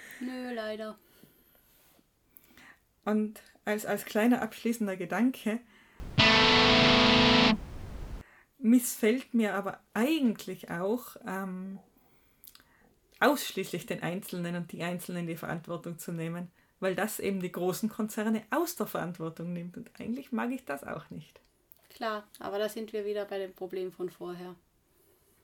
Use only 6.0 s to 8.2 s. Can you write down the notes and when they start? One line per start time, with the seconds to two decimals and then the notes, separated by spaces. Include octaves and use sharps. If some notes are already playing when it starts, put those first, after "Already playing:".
6.19 A3 B3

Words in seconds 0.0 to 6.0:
Nö, leider. Und als, als kleiner abschließender Gedanke